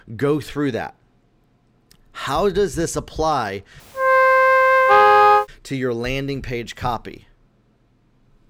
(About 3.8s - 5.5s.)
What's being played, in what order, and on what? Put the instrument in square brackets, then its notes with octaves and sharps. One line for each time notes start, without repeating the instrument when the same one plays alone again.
[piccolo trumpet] C5
[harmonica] G#4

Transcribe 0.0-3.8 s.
go through that. How does this apply